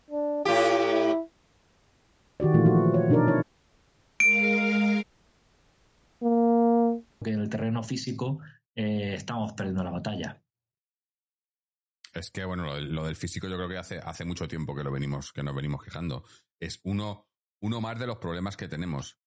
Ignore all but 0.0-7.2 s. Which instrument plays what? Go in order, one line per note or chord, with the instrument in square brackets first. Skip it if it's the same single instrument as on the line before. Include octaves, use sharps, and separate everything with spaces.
[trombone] D4
[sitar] A2 G4 [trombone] F4
[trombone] E4
[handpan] D#3 F#4 G4 D5
A#2 E3 A3 F4
F3 F#4
C#5
B2 D4 D#4 A#4 D5
E4 C#5
[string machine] G#3 A#4 F5 [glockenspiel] D7
[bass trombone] A#3